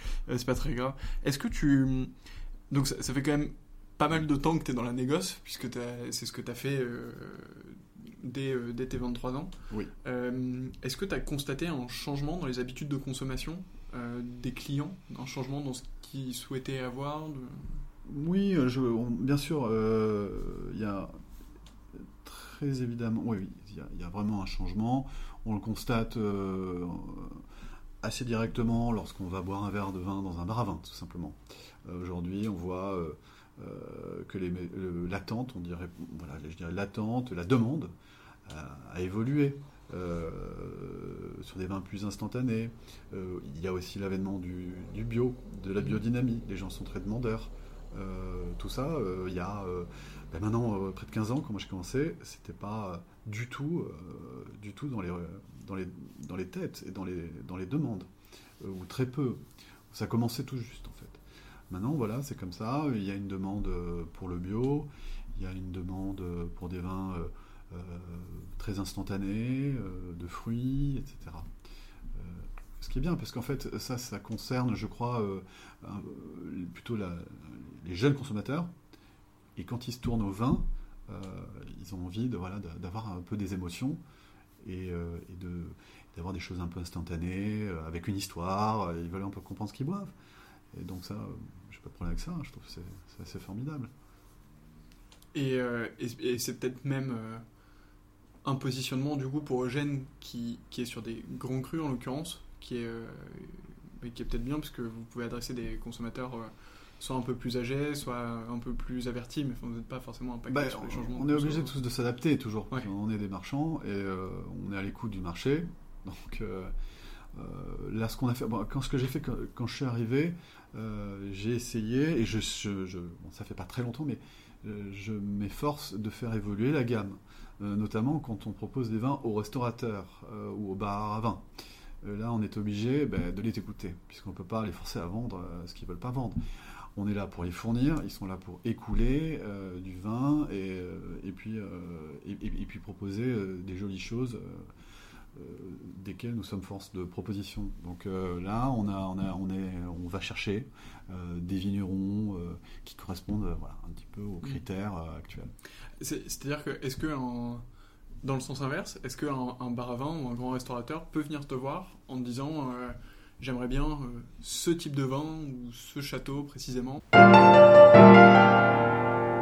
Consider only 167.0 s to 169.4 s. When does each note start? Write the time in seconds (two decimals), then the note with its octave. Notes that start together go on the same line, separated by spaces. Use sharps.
167.13 A#2 G3 A#3 F4 F5
167.34 A5
167.54 D5
167.75 D5
167.94 A#2 G3 A#3 F4 E5
168.14 F5
168.35 G5